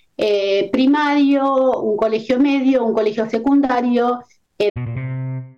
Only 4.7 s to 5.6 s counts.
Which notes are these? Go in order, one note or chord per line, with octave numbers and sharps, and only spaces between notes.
B2
A#2
C3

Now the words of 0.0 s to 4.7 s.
eh, primario, un colegio medio, un colegio secundario, eh,